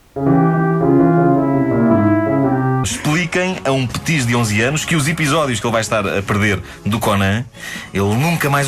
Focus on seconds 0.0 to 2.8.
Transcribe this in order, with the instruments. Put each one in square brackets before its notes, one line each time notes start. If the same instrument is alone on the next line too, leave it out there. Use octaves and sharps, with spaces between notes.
[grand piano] C#3
[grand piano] E3 [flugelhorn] G4
[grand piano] E3
[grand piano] C#3 [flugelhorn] F4
[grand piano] E3
C#3
[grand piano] C#3 [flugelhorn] E4
[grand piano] C3
A#2
[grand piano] G#2 [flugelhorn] E4
[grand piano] C#3
[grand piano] C3 [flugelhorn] G4